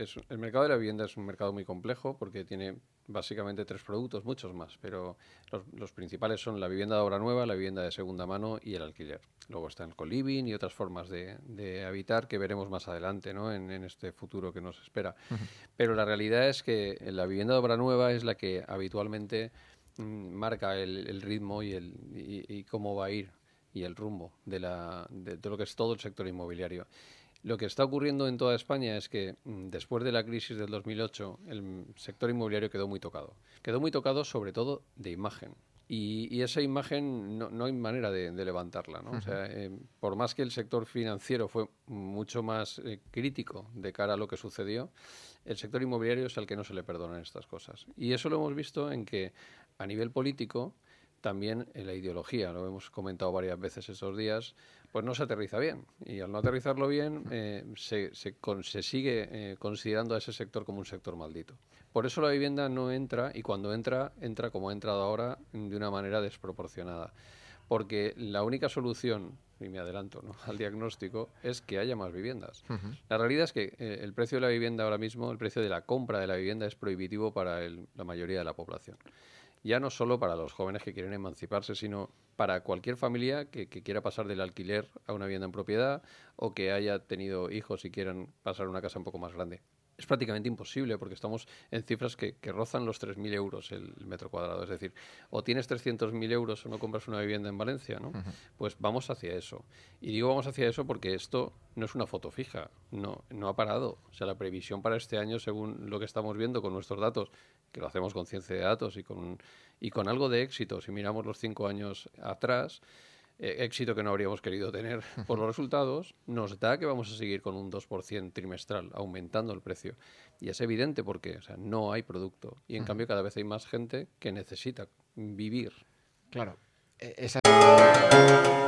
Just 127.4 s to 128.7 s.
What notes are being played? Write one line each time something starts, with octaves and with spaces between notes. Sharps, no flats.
A2 G#4
D4
F3 A4
F3
C#3 F5
F3
C#3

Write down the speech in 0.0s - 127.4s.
es, el mercado de la vivienda es un mercado muy complejo porque tiene básicamente tres productos, muchos más, pero los, los, principales son la vivienda de obra nueva, la vivienda de segunda mano y el alquiler. Luego está el co-living y otras formas de, de, habitar que veremos más adelante ¿no? en, en este futuro que nos espera. Uh -huh. Pero la realidad es que la vivienda de obra nueva es la que habitualmente mmm, marca el, el, ritmo y, el, y, y, cómo va a ir y el rumbo de, la, de, de lo que es todo el sector inmobiliario. Lo que está ocurriendo en toda España es que mm, después de la crisis del 2008 el sector inmobiliario quedó muy tocado. Quedó muy tocado sobre todo de imagen. Y, y esa imagen no, no, hay manera de, de levantarla. ¿no? Uh -huh. o sea, eh, por más que el sector financiero fue mucho más eh, crítico de cara a lo que sucedió, el sector inmobiliario es al que no se le perdonan estas cosas. Y eso lo hemos visto en que a nivel político también en la ideología, lo hemos comentado varias veces estos días, pues no se aterriza bien. Y al no aterrizarlo bien, eh, se, se, con, se, sigue eh, considerando a ese sector como un sector maldito. Por eso la vivienda no entra, y cuando entra, entra como ha entrado ahora, de una manera desproporcionada. Porque la única solución, y me adelanto ¿no? al diagnóstico, es que haya más viviendas. Uh -huh. La realidad es que eh, el precio de la vivienda ahora mismo, el precio de la compra de la vivienda es prohibitivo para el, la mayoría de la población ya no solo para los jóvenes que quieren emanciparse, sino para cualquier familia que, que, quiera pasar del alquiler a una vivienda en propiedad o que haya tenido hijos y quieran pasar a una casa un poco más grande. Es prácticamente imposible porque estamos en cifras que, que rozan los 3.000 euros el metro cuadrado. Es decir, o tienes 300.000 euros o no compras una vivienda en Valencia, ¿no? Uh -huh. Pues vamos hacia eso. Y digo vamos hacia eso porque esto no es una foto fija, no, no ha parado. O sea, la previsión para este año, según lo que estamos viendo con nuestros datos, que lo hacemos con ciencia de datos y con, y con algo de éxito, si miramos los cinco años atrás, eh, éxito que no habríamos querido tener por los resultados, nos da que vamos a seguir con un 2% trimestral, aumentando el precio. Y es evidente porque o sea, no hay producto. Y en cambio cada vez hay más gente que necesita vivir. Claro, esa